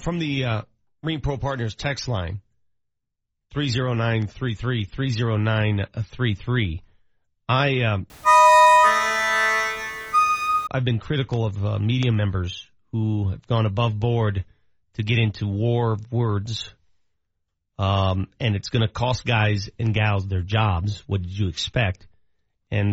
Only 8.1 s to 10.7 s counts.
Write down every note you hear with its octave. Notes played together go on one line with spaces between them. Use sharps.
D#5 B5
A3
D#6